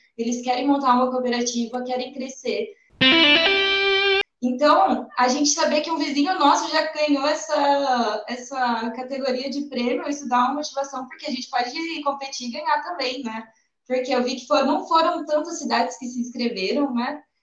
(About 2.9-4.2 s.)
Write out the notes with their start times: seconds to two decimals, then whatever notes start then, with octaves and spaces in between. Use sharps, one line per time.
3.02 C4
3.12 E4
3.23 D4
3.35 E4
3.46 G4